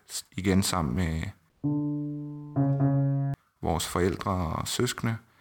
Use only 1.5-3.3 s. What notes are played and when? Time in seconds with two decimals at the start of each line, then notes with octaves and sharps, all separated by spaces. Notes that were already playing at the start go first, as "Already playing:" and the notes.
1.64 D3
2.56 C#3
2.80 C#3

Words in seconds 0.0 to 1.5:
igen sammen med